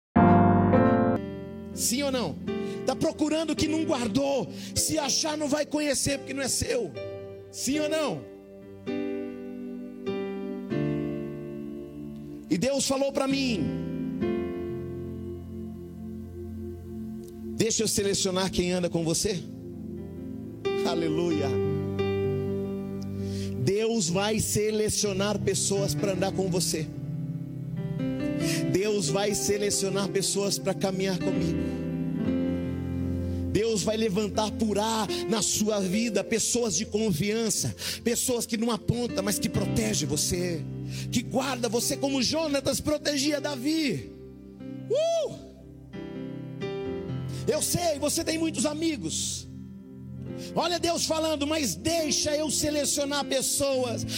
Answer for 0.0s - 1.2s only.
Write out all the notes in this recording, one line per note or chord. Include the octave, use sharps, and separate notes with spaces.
G1 G2 F3 A#3
A#2 A3 C4